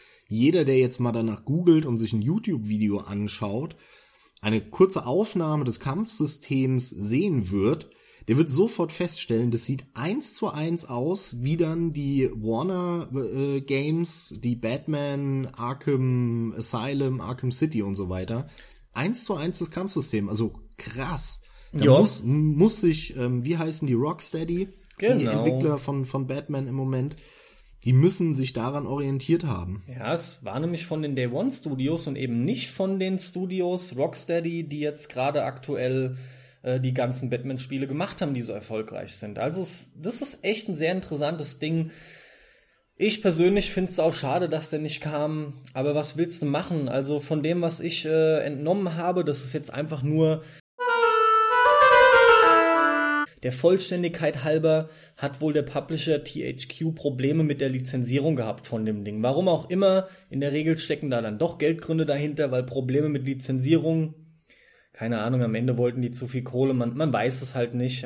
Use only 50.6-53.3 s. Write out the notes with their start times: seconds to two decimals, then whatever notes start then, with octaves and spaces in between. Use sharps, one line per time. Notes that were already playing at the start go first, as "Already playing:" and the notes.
50.80 B4
50.88 A#4
51.03 A4
51.51 B4
51.66 D5
51.81 C5
51.91 B4
52.01 C5
52.12 A#4
52.29 A4
52.43 E4
52.76 D4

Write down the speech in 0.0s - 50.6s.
jeder, der jetzt mal danach googelt und sich ein YouTube-Video anschaut, eine kurze Aufnahme des Kampfsystems sehen wird, der wird sofort feststellen, das sieht eins zu eins aus, wie dann die Warner äh, Games, die Batman, Arkham Asylum, Arkham City und so weiter. Eins zu eins das Kampfsystem, also krass. Da Ja. muss, muss sich, ähm, wie heißen die Rocksteady? Die Genau. Entwickler von, von Batman im Moment, die müssen sich daran orientiert haben. Ja, es war nämlich von den Day One Studios und eben nicht von den Studios Rocksteady, die jetzt gerade aktuell äh, die ganzen Batman-Spiele gemacht haben, die so erfolgreich sind. Also es, das ist echt ein sehr interessantes Ding. Ich persönlich finde es auch schade, dass der nicht kam. Aber was willst du machen? Also von dem, was ich äh, entnommen habe, das ist jetzt einfach nur